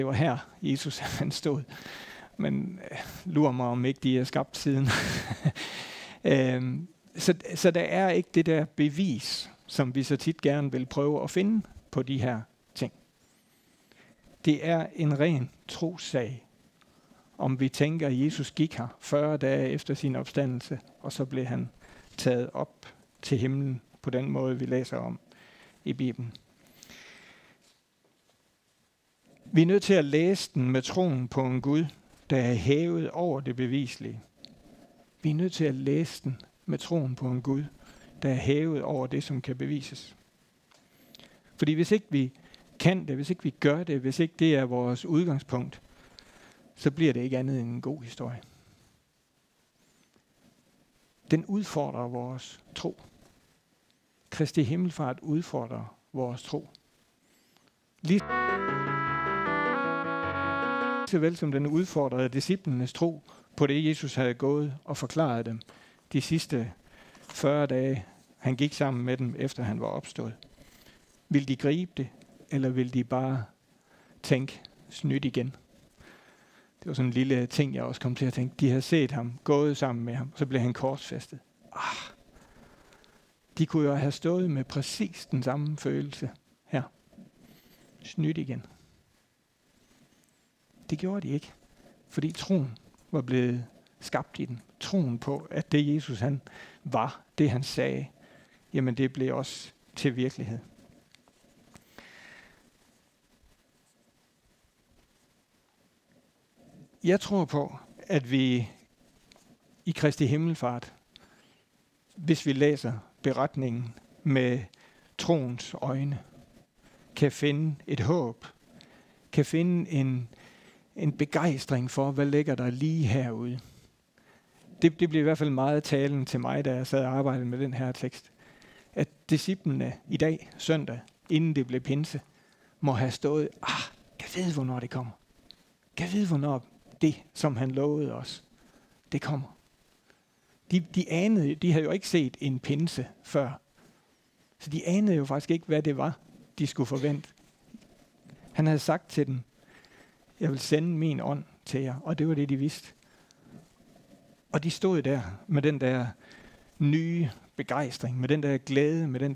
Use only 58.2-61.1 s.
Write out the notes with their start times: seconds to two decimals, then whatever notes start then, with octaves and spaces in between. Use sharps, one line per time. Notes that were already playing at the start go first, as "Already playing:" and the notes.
Already playing: D2
58.29 B3 F#4
58.48 G3
58.58 E4
58.68 C#3
58.87 C#3 E4
59.07 D2
59.26 G3
59.45 E3 D4
59.65 B3
59.74 C#4
59.84 E3
60.04 E3 C#4
60.23 F#1
60.33 C#4
60.43 E3
60.62 B3
60.81 B3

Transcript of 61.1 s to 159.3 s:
så vel som den udfordrede disciplenes tro på det, Jesus havde gået og forklaret dem de sidste 40 dage, han gik sammen med dem, efter han var opstået. Vil de gribe det, eller vil de bare tænke, snydt igen? Det var sådan en lille ting, jeg også kom til at tænke. De havde set ham, gået sammen med ham, så blev han korsfæstet. Ah, de kunne jo have stået med præcis den samme følelse her. Snydt igen. Det gjorde de ikke, fordi troen var blevet skabt i den. Troen på, at det Jesus han var, det han sagde, jamen det blev også til virkelighed. Jeg tror på, at vi i Kristi Himmelfart, hvis vi læser beretningen med troens øjne, kan finde et håb, kan finde en, en begejstring for, hvad ligger der lige herude. Det, det blev i hvert fald meget talen til mig, da jeg sad og arbejdede med den her tekst. At disciplene i dag, søndag, inden det blev pinse, må have stået, ah, kan vide, hvornår det kommer. Kan vide, hvornår det, som han lovede os, det kommer. De, de anede, de havde jo ikke set en pinse før. Så de anede jo faktisk ikke, hvad det var, de skulle forvente. Han havde sagt til dem, jeg vil sende min ånd til jer, og det var det, de vidste. Og de stod der med den der nye begejstring, med den der glæde, med den